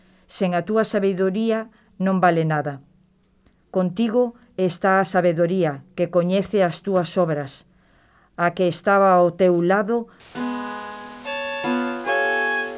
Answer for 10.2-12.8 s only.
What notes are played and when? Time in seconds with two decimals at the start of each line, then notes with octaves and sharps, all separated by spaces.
10.35 G#3 B3
11.24 C#5 A5
11.64 B3 F4
12.06 G4 A4 C#5 F5 G#5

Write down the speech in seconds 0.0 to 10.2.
sen a túa sabedoría non vale nada. Contigo está a sabedoría que coñece as túas obras, a que estaba ao teu lado